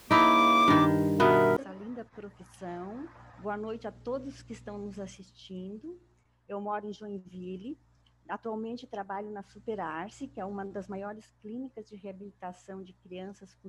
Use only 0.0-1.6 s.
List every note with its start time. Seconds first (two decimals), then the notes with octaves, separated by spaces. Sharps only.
0.11 C#2 A#3 D#4 E4 D6
0.68 G2 D#3
1.20 B2 B3 A#4 E5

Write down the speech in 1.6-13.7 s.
dessa linda profissão. Boa noite a todos que estão nos assistindo. Eu moro em Joinville. Atualmente trabalho na Superarce, que é uma das maiores clínicas de reabilitação de crianças com